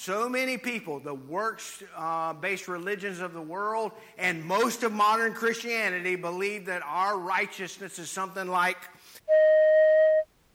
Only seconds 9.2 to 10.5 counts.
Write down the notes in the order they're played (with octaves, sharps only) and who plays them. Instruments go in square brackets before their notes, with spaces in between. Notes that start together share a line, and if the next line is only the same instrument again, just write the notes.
[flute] D#5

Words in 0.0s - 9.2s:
So many people, the works uh, based religions of the world, and most of modern Christianity believe that our righteousness is something like